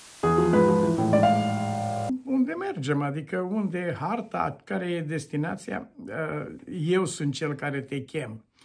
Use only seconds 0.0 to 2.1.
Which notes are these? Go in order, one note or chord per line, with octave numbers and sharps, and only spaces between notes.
E2 G#4
F3
G#2 B4
F3
E3
A2
G#2 D5
F5